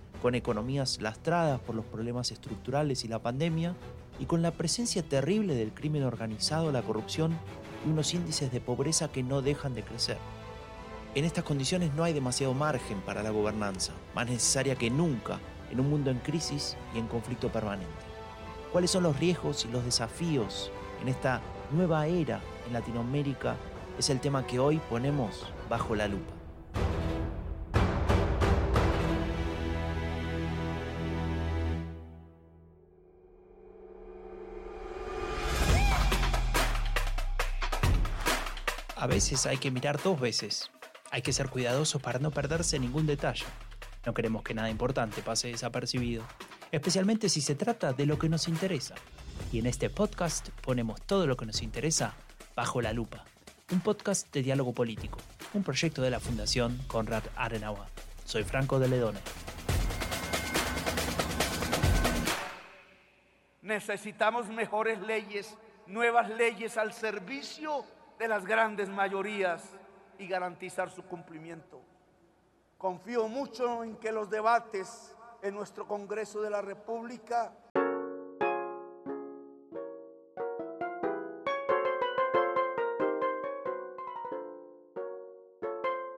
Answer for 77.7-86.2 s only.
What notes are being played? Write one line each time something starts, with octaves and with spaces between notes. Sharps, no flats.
C#4 F#4 A4 A#4 C#5 A5
F4 G#4 C#5 G#5
C#4 F4 G#4
E4 G4 A#4 C#5
F4 F#4 A#4 C#5 F#5
E4 E5
F4 F5
E4 G4 G#4 B4 G5
C#5 C#6
F#4 A4 C5 C#5 C6
C5 C6
B4 B5
C5 C6
F4 A4 C5 C#5 C6
C5 C6
A#4 A#5
D#4 G4 A#4 C5 C6
C5 C6
C#5 C#6
F#4 B4 C5 C6
C6
B5
A#5
B4 B5
D4 F4 A4 C5
F#4 A#4 C#5
F4 A4 C#5
C5 C6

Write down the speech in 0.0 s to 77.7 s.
con economías lastradas por los problemas estructurales y la pandemia, y con la presencia terrible del crimen organizado, la corrupción y unos índices de pobreza que no dejan de crecer. En estas condiciones no hay demasiado margen para la gobernanza, más necesaria que nunca en un mundo en crisis y en conflicto permanente. ¿Cuáles son los riesgos y los desafíos en esta nueva era en Latinoamérica? Es el tema que hoy ponemos bajo la lupa. A veces hay que mirar dos veces. Hay que ser cuidadosos para no perderse ningún detalle. No queremos que nada importante pase desapercibido, especialmente si se trata de lo que nos interesa. Y en este podcast ponemos todo lo que nos interesa bajo la lupa. Un podcast de diálogo político, un proyecto de la Fundación Conrad Adenauer. Soy Franco de Ledone. Necesitamos mejores leyes, nuevas leyes al servicio de las grandes mayorías y garantizar su cumplimiento. Confío mucho en que los debates en nuestro Congreso de la República